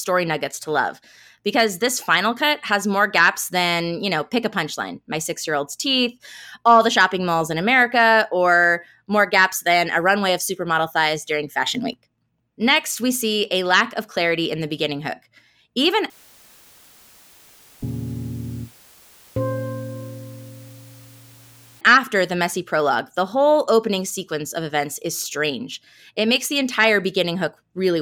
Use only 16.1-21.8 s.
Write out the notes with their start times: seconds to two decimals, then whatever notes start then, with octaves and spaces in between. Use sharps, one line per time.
17.82 E2 A#2 C#3
19.36 A#2 C#4 C5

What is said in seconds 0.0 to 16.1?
story nuggets to love because this final cut has more gaps than, you know, pick a punchline, my six year old's teeth, all the shopping malls in America, or more gaps than a runway of supermodel thighs during Fashion Week. Next, we see a lack of clarity in the beginning hook. Even